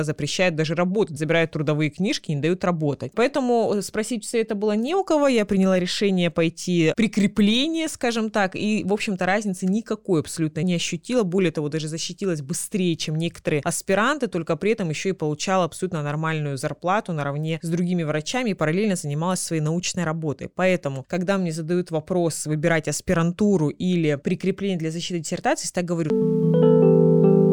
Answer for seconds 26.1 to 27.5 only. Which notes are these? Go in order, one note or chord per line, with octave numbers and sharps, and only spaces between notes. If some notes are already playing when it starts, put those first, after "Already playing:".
Already playing: G3 B3 A4
E3
E3
B4
B3 A4
E3 G4
E3
G3 G4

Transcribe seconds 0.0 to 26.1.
запрещают даже работать, забирают трудовые книжки и не дают работать. Поэтому спросить совета было не у кого, я приняла решение пойти прикрепление, скажем так, и, в общем-то, разницы никакой абсолютно не ощутила. Более того, даже защитилась быстрее, чем некоторые аспиранты, только при этом еще и получала абсолютно нормальную зарплату наравне с другими врачами и параллельно занималась своей научной работой. Поэтому, когда мне задают вопрос выбирать аспирантуру или прикрепление для защиты диссертации, я говорю,